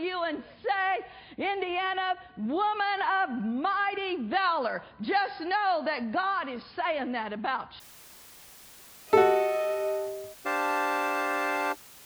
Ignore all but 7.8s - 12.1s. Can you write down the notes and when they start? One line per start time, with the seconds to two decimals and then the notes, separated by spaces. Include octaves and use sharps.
9.13 F#4 G4 A4 D#5
10.45 D4 G4 C5 F5 A5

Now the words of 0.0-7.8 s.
you and say, Indiana, woman of mighty valor, just know that God is saying that about